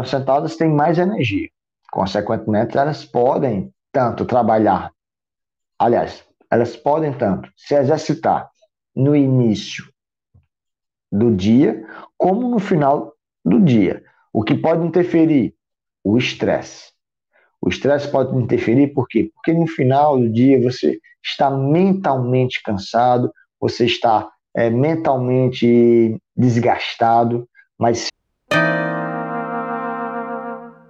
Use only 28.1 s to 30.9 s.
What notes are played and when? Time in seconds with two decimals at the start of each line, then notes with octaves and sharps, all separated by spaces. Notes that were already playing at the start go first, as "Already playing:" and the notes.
28.51 E3 A#3 C4 D#4 D5 D#5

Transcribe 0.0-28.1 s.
sentadas têm mais energia. Consequentemente, elas podem tanto trabalhar, aliás, elas podem tanto se exercitar no início do dia, como no final do dia. O que pode interferir? O estresse. O estresse pode interferir por quê? Porque no final do dia você está mentalmente cansado, você está é, mentalmente desgastado, mas